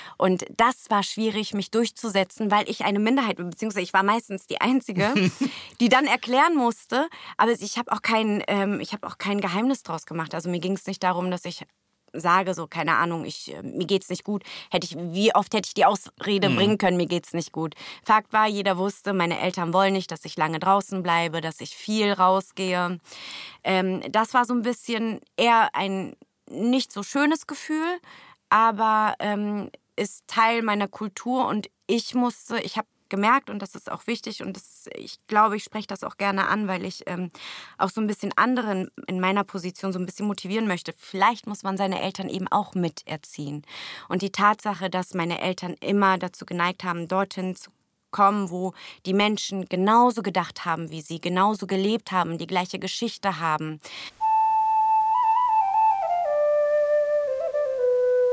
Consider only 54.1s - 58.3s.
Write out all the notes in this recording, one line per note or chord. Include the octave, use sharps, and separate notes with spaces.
A5
B5
A5
B5
A5
G5
A5
G5
E5
F5
D5
C5
E5
C5
D5
C5
B4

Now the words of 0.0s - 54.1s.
Und das war schwierig, mich durchzusetzen, weil ich eine Minderheit bin, beziehungsweise ich war meistens die Einzige, die dann erklären musste. Aber ich habe auch kein, ähm, ich habe auch kein Geheimnis draus gemacht. Also mir ging es nicht darum, dass ich sage, so, keine Ahnung, ich, äh, mir geht's nicht gut. Hätte ich, wie oft hätte ich die Ausrede bringen können, mir geht's nicht gut. Fakt war, jeder wusste, meine Eltern wollen nicht, dass ich lange draußen bleibe, dass ich viel rausgehe. Ähm, das war so ein bisschen eher ein nicht so schönes Gefühl, aber ähm, ist Teil meiner Kultur und ich musste, ich habe gemerkt und das ist auch wichtig und das, ich glaube, ich spreche das auch gerne an, weil ich ähm, auch so ein bisschen anderen in meiner Position so ein bisschen motivieren möchte. Vielleicht muss man seine Eltern eben auch miterziehen. Und die Tatsache, dass meine Eltern immer dazu geneigt haben, dorthin zu kommen, wo die Menschen genauso gedacht haben wie sie, genauso gelebt haben, die gleiche Geschichte haben,